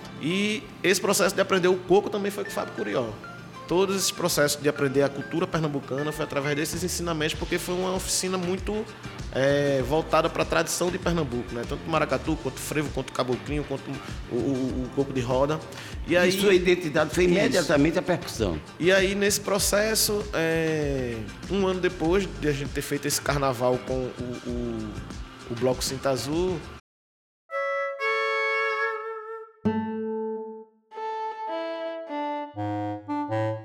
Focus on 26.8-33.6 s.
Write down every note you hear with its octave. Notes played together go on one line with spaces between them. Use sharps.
C#5 E5
A4 C#5
A3
A4
E4
D4
G#2
D4
A2